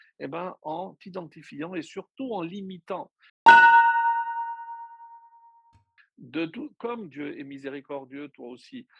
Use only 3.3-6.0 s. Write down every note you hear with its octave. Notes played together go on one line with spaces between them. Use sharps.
A#5 F#6 E7